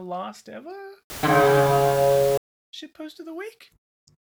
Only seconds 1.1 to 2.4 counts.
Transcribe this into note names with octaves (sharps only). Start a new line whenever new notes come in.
D3
C#3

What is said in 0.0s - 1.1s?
last ever